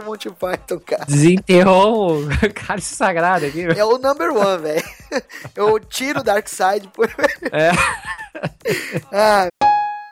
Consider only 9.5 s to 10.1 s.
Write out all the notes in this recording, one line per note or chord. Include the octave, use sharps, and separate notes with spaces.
G#5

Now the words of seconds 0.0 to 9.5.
Monty Python, cara. Desenterrou o cara sagrado aqui, velho. É o number one, velho. Eu tiro o Dark Side por. É. ah,